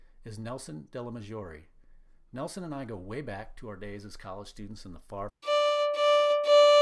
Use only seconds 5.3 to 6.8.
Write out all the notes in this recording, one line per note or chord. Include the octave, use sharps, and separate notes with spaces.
D5
D5
D5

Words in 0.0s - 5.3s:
is Nelson Della Maggiore. Nelson and I go way back to our days as college students in the far